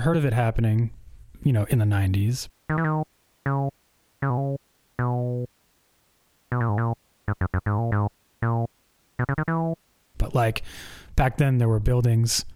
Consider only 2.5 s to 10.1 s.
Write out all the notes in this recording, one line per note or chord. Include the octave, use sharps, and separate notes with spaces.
D#3
E3
D#3
C#3
C#3
B2
C#3
B2
B2
A#2
G#2
A#2
G#2
F#2
F#2
G#2
A#2
G#2
A#2
B2
C#3
D#3
E3